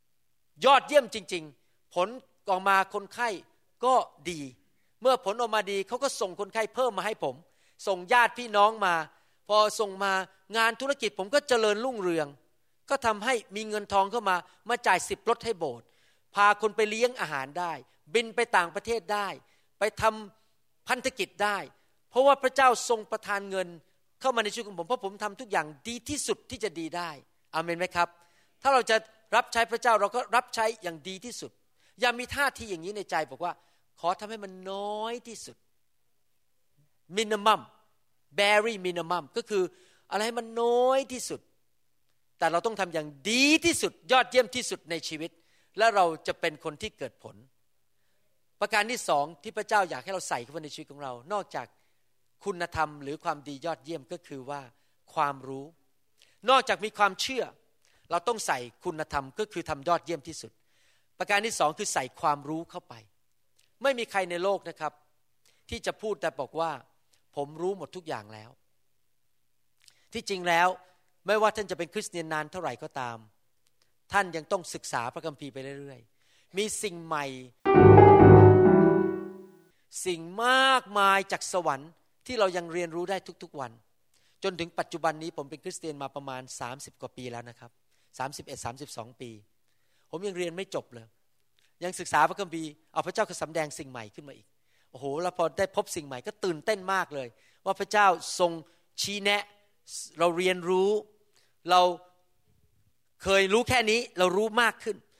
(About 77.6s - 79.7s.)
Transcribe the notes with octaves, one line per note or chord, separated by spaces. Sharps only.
G4
G#1 G2 D3 F#4
G4
G#4
G4
G#1 G2 D3 F#4
E3 G3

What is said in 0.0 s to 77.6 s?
ยอดเยี่ยมจริง ๆ ผลออกมาคนไข้ก็ดีเมื่อผลออกมาดีเขาก็ส่งคนไข้เพิ่มมาให้ผมส่งญาติพี่น้องมาพอส่งมางานธุรกิจผมก็เจริญรุ่งเรืองก็ทำให้มีเงินทองเข้ามามาจ่ายสิบรถให้โบสถ์พาคนไปเลี้ยงอาหารได้บินไปต่างประเทศได้ไปทำพันธกิจได้เพราะว่าพระเจ้าทรงประทานเงินเข้ามาในชีวิตของผมเพราะผมทำทุกอย่างดีที่สุดที่จะดีได้อเมนไหมครับถ้าเราจะรับใช้พระเจ้าเราก็รับใช้อย่างดีที่สุดอย่ามีท่าทีอย่างนี้ในใจบอกว่าขอทำให้มันน้อยที่สุดมินิมัม very minimum ก็คือ อะไรให้มันน้อยที่สุดแต่เราต้องทำอย่างดีที่สุด ยอดเยี่ยมที่สุดในชีวิตและเราจะเป็นคนที่เกิดผลประการที่สองที่พระเจ้าอยากให้เราใส่เข้าไปในชีวิตของเรา นอกจากคุณธรรมหรือความดียอดเยี่ยมก็คือว่าความรู้นอกจากมีความเชื่อเราต้องใส่คุณธรรมก็คือทำยอดเยี่ยมที่สุดประการที่สองคือใส่ความรู้เข้าไปไม่มีใครในโลกนะครับที่จะพูดแต่บอกว่าผมรู้หมดทุกอย่างแล้วที่จริงแล้วไม่ว่าท่านจะเป็นคริสเตียนนานเท่าไหร่ก็ตามท่านยังต้องศึกษาพระคัมภีร์ไปเรื่อยๆ มีสิ่งใหม่